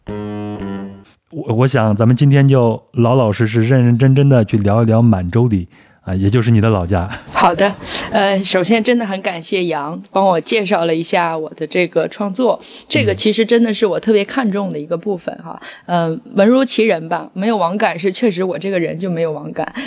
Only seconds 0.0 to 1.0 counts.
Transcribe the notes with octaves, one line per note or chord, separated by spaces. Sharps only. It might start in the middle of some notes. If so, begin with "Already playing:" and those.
G#2
G2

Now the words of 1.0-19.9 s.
我我想咱们今天就老老实实、认认真真的去聊一聊满洲里。啊，也就是你的老家。好的，呃，首先真的很感谢杨帮我介绍了一下我的这个创作，这个其实真的是我特别看重的一个部分哈。嗯，文如其人吧，没有网感是确实我这个人就没有网感。